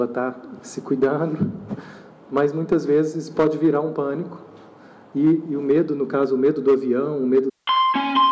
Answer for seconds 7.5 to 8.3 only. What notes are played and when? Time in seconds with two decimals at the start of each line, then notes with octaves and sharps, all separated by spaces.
7.69 C6
7.95 C#4
8.16 C6